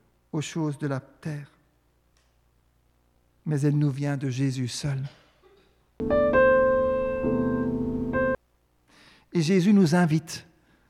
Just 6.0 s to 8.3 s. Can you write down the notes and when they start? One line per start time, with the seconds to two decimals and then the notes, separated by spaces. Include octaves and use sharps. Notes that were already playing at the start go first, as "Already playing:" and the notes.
Already playing: E2 D3 A3
6.10 D5
6.33 C5
7.23 E2 C3 A3
8.13 C5